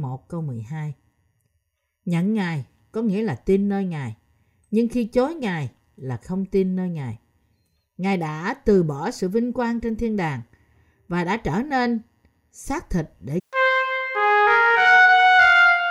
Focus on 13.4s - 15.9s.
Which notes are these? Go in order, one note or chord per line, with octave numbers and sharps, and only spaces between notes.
C5
G#4
A#4
F#5
F#5
F5